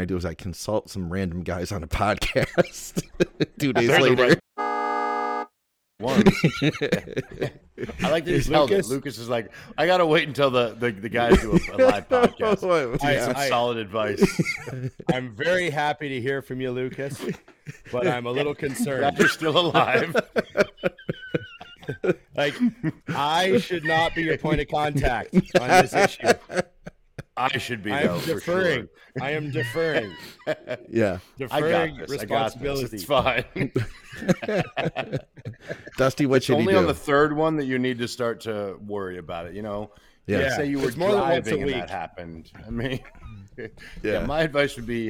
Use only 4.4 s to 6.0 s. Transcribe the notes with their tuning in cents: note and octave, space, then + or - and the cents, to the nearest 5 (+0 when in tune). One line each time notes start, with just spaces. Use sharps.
B3 -35 D4 +30 G#4 +0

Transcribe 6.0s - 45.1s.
ones. I like that he's held it. Lucas- Lucas is like, I gotta wait until the the, the guys do a, a live podcast. What? I- Get some I- solid advice. I'm very happy to hear from you, Lucas, but I'm a little concerned. Glad you're still alive. Like, I should not be your point of contact on this issue. I should be I am deferring. sure. I am deferring. yeah, I Deferring got this. I got this. responsibility. It's fine. Dusty, what should he Only do? on the third one that you need to start to worry about it. You know, Yeah. Yeah. say you were It's more than once a driving and that happened. I mean, yeah. Yeah. My advice would be